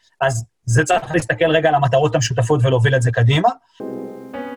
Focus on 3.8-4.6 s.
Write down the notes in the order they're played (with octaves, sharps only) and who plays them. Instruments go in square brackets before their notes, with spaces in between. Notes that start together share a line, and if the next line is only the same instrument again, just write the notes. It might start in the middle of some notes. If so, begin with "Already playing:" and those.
Already playing: [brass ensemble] C2 B2 G#3 [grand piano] C4
[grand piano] B3 C#4